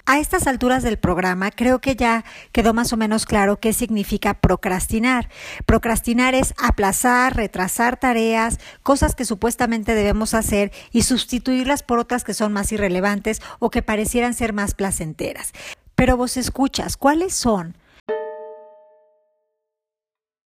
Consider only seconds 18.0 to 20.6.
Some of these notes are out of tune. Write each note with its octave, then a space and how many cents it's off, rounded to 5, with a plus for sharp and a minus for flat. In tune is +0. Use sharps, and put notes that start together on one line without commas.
A4 -5 D#5 -5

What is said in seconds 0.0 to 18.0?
A estas alturas del programa creo que ya quedó más o menos claro qué significa procrastinar. Procrastinar es aplazar, retrasar tareas, cosas que supuestamente debemos hacer y sustituirlas por otras que son más irrelevantes o que parecieran ser más placenteras. Pero vos escuchas, ¿cuáles son